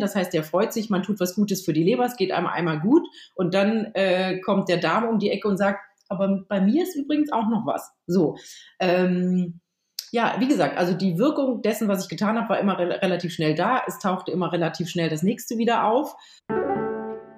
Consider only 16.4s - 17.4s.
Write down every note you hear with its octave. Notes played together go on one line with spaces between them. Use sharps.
A3
F#4
C#4
G4
A3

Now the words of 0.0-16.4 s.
Das heißt, der freut sich, man tut was Gutes für die Leber, es geht einem einmal gut. Und dann äh, kommt der Darm um die Ecke und sagt, aber bei mir ist übrigens auch noch was. So. Ähm, ja, wie gesagt, also die Wirkung dessen, was ich getan habe, war immer re relativ schnell da. Es tauchte immer relativ schnell das nächste wieder auf.